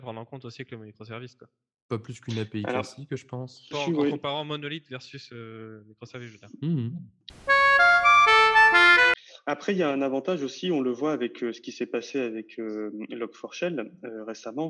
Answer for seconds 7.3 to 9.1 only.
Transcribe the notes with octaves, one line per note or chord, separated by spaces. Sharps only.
C#5
F5
D6
A4
A5
F4
B4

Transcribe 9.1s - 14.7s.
Après, il y a un avantage aussi, on le voit avec euh, ce qui s'est passé avec euh, Log4Shell euh, récemment.